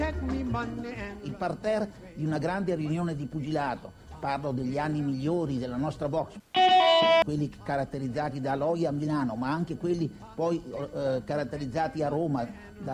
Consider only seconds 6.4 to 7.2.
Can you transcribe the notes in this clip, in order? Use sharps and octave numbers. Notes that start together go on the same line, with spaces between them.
F#4
F#4
E4
E4